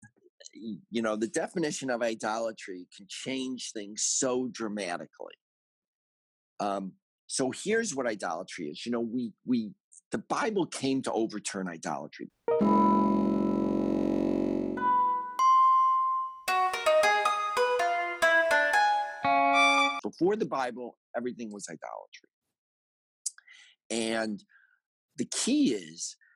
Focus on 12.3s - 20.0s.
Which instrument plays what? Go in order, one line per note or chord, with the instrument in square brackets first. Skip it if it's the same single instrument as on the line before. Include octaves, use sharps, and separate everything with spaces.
[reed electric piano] A#4 D#5
[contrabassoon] F#1 [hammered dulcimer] E3 [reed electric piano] G#3
[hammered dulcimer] B4
[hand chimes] C6
[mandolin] F#4
A#4
D#4
G#4
D#6
B4
F4
E4
D4
G#5
[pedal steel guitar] C#4 [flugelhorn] F5
[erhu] D6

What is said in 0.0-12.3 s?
you know, the definition of idolatry can change things so dramatically. Um, so here's what idolatry is. You know, we we the Bible came to overturn idolatry.